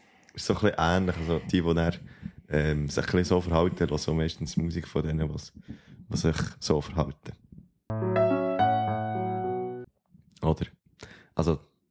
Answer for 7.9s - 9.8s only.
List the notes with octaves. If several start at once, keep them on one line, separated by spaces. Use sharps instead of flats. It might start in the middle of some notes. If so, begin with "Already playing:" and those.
Already playing: A2
F#3
E5
C#4
A2 F#5
A2
F#3
B2